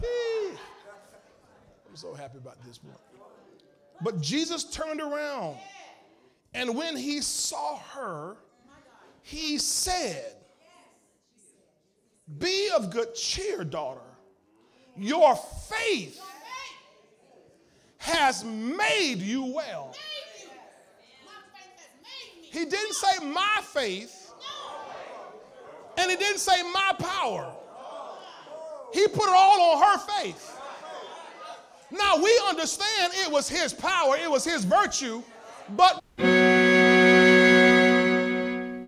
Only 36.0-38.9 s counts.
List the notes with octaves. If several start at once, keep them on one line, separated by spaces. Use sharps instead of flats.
F#3 B3 C#5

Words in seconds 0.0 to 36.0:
it! I'm so happy about this one. But Jesus turned around, and when he saw her, oh he said, Be of good cheer, daughter. Your faith has made you well. He didn't say my faith, and he didn't say my power. He put it all on her faith. Now we understand it was his power, it was his virtue, but